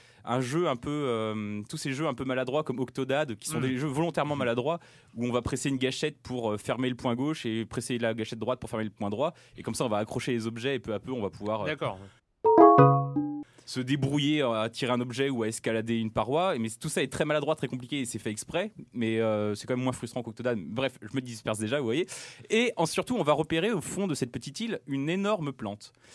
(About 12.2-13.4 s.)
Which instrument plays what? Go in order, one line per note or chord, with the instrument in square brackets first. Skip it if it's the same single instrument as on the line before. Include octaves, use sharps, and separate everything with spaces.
[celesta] A4 A#5
[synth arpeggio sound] E4 G#4 [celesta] F5 C#6
[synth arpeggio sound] C#3 B4 D#6
[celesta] D4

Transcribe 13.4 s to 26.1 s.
Se débrouiller à tirer un objet ou à escalader une paroi. Mais tout ça est très maladroit, très compliqué et c'est fait exprès. Mais euh, c'est quand même moins frustrant qu'Octodad. Bref, je me disperse déjà, vous voyez. Et en, surtout, on va repérer au fond de cette petite île une énorme plante.